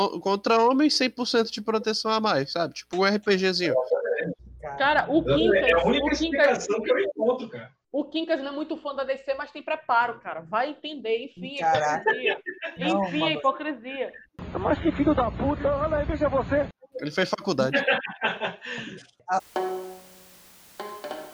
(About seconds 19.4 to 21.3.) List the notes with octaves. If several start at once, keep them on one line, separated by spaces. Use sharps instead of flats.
F#3
G#3
D3
D#3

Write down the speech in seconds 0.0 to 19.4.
contra homens 100% de proteção a mais, sabe? Tipo um RPGzinho. cara, o É Quincas, a única o Quincas, explicação que eu encontro, cara. o Quincas não é muito fã da DC, mas tem preparo, cara. Vai entender, enfim, Caraca. hipocrisia. Não, Enfim, mano. hipocrisia. Mas que filho da puta, olha aí, veja você. Ele fez faculdade. Ah,